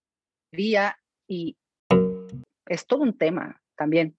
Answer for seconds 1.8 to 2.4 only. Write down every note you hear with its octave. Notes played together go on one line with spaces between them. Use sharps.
F#2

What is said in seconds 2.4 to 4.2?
es todo un tema también.